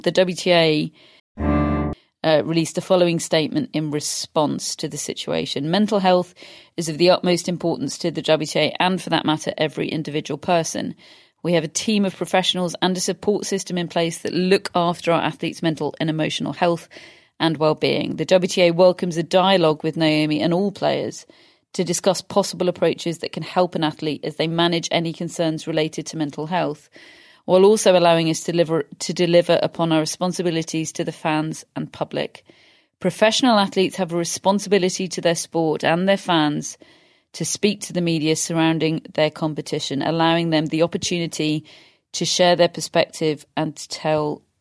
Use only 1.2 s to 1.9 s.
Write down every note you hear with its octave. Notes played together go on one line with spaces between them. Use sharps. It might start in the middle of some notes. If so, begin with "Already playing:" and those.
D#2 D3 F3 A3 D4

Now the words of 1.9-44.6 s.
uh, released the following statement in response to the situation. Mental health is of the utmost importance to the WTA and, for that matter, every individual person. We have a team of professionals and a support system in place that look after our athletes' mental and emotional health and well-being. The WTA welcomes a dialogue with Naomi and all players to discuss possible approaches that can help an athlete as they manage any concerns related to mental health, while also allowing us to deliver, to deliver upon our responsibilities to the fans and public. Professional athletes have a responsibility to their sport and their fans to speak to the media surrounding their competition, allowing them the opportunity to share their perspective and to tell